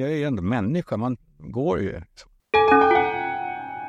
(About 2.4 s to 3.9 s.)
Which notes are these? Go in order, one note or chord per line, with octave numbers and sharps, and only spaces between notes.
A4 G#5
G#5
C#4
G5
F4 F#5